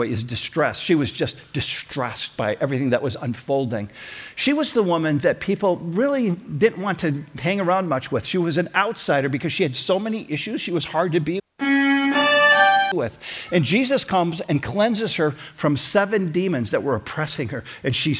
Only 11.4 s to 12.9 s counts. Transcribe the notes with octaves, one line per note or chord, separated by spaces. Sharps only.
C#4
D5 A5
G5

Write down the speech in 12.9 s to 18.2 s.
with. And Jesus comes and cleanses her from seven demons that were oppressing her, and she's